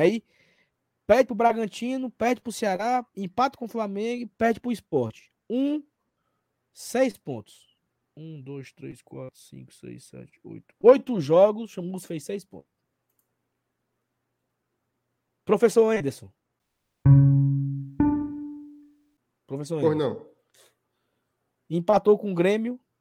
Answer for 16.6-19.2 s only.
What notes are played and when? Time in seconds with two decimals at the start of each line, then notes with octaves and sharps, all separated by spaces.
17.06 C#3
18.00 D4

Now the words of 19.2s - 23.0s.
Professor Pois não. Empatou com o Grêmio